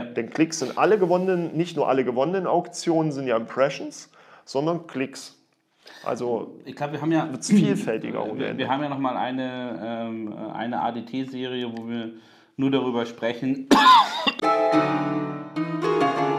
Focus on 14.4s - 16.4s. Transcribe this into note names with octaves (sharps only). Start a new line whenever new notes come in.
D#4 A4 C5 E5 G5 G#5
B2 D3 F#3 D#4 G5 G#5
E3 D#4
F4 F#4 G#4 A#4
C3 C#4 F5
D3 D4 F4 G#4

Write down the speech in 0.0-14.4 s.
Denn Klicks sind alle gewonnenen, nicht nur alle gewonnenen Auktionen sind ja Impressions, sondern Klicks. Also Ich glaube, wir haben ja. Vielfältiger Wir, wir haben ja nochmal eine, ähm, eine ADT-Serie, wo wir nur darüber sprechen,